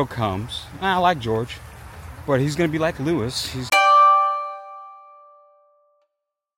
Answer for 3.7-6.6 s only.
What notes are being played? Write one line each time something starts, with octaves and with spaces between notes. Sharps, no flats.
D5 G5